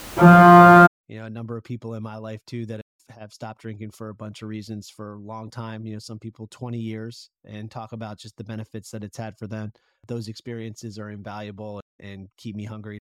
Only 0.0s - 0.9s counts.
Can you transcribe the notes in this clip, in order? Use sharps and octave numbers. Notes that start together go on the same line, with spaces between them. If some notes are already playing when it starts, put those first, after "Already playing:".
F3